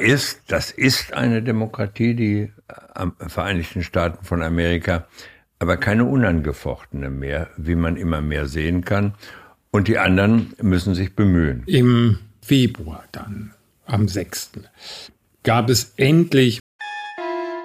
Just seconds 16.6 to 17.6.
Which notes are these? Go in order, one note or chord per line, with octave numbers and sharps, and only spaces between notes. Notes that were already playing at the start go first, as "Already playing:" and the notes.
G#5 A6
E4 F4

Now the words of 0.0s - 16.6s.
ist, das ist eine Demokratie, die am- Vereinigten Staaten von Amerika, aber keine unangefochtene mehr, wie man immer mehr sehen kann. Und die anderen müssen sich bemühen. Im Februar dann, am 6. gab es endlich,